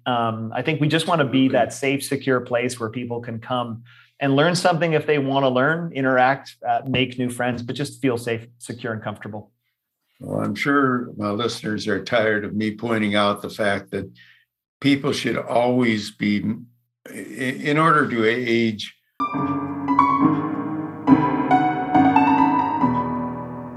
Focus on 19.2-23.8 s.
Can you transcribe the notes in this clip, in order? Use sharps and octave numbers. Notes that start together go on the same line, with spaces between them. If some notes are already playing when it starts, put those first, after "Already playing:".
Already playing: D6
G1 F#2 C#3
B5
C#6
C6
A#1 G#2 D#3
D2 C3 D#3 B5
F#5
G#1 F#2 D#3 F#5
F#5
A5
A#5
B5
A#5
E2 B2 B5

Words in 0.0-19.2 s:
Um, I think we just want to be that safe, secure place where people can come and learn something if they want to learn, interact, uh, make new friends, but just feel safe, secure, and comfortable. Well, I'm sure my listeners are tired of me pointing out the fact that people should always be, in order to age